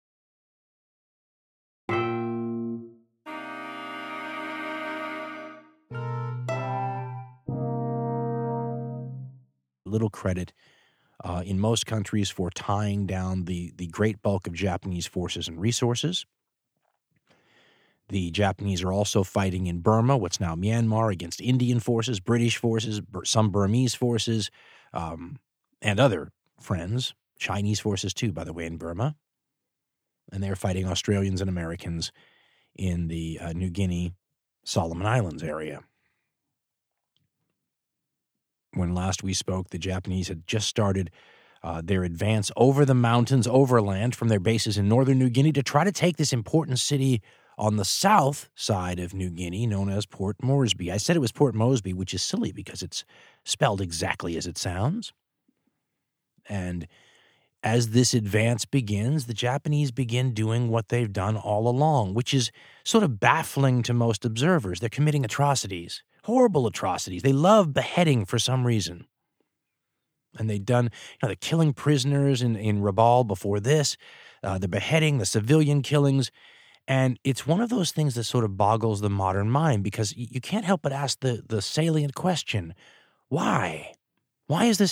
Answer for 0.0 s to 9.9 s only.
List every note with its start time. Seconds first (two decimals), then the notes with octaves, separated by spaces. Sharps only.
1.89 A#2 E5 G5
3.27 C3 A#3 D4 D#4
5.91 B2 G#3 A4 A#4 F6
6.49 C3 G3 E5 G5 A5 B5
7.48 C3 G3 A#3 C#4 D#4